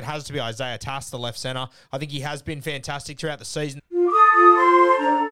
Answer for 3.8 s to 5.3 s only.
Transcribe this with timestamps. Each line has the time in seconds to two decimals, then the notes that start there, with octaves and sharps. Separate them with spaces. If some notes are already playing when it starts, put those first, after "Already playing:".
3.91 F4
4.08 D6
4.13 A4 D#6
4.33 F4 D#6
4.55 C5 C6
4.77 A4
4.98 D4 A#5